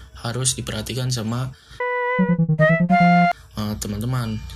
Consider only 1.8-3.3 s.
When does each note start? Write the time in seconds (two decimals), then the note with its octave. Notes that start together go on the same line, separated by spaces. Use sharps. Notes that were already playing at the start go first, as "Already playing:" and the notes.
Already playing: B4
2.19 F#3
2.28 F3
2.38 E3
2.48 D#3
2.59 D#3 D#5
2.69 E3 E5
2.80 F3
2.89 F#3 F5
3.00 F3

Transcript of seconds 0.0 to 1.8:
harus diperhatikan sama